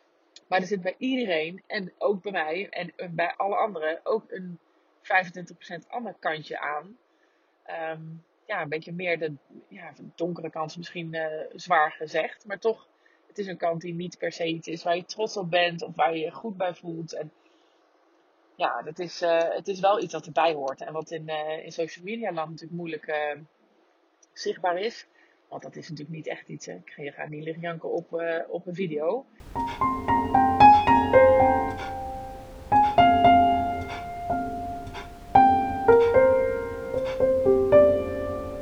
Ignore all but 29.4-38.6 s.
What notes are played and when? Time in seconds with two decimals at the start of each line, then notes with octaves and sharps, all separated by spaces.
29.56 A#5
29.81 C6
30.08 A#5
30.34 G5
30.60 G#5
30.87 A#5
31.13 C5
31.40 G5
32.72 G#5
32.98 F5
33.24 F5
34.30 F5
35.35 G5
35.88 A#4
36.14 C5
36.94 C5
37.20 C5
37.45 G4
37.72 D5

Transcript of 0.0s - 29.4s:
Maar er zit bij iedereen, en ook bij mij en bij alle anderen, ook een 25% ander kantje aan. Um, ja, een beetje meer de, ja, donkere kant, misschien uh, zwaar gezegd. Maar toch, het is een kant die niet per se iets is waar je trots op bent of waar je je goed bij voelt. En ja, dat is, uh, het is wel iets dat erbij hoort. En wat in, uh, in social media land natuurlijk moeilijk uh, zichtbaar is. Want dat is natuurlijk niet echt iets. Hè. Je gaat niet liggen janken op, op een video.